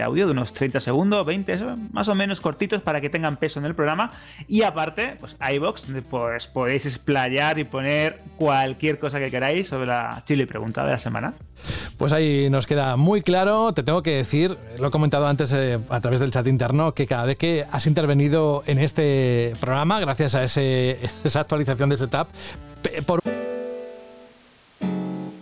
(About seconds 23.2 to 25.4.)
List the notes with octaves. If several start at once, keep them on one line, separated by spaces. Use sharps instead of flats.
A3 B3 G4 D5
C#3 F#3 A3 C4 D#4 G4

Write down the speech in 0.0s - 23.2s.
audio de unos 30 segundos, 20, eso, más o menos cortitos para que tengan peso en el programa. Y aparte, pues iBox, donde pues, podéis explayar y poner cualquier cosa que queráis sobre la chile pregunta de la semana. Pues ahí nos queda muy claro. Te tengo que decir, lo he comentado antes eh, a través del chat interno, que cada vez que has intervenido en este programa, gracias a ese- esa actualización de setup, por